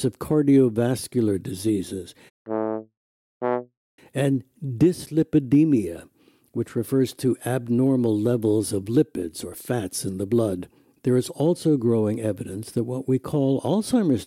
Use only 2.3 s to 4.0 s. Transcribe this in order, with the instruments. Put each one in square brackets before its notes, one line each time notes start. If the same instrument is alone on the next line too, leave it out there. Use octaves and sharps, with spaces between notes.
[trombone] A2
B2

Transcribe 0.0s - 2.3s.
of cardiovascular diseases,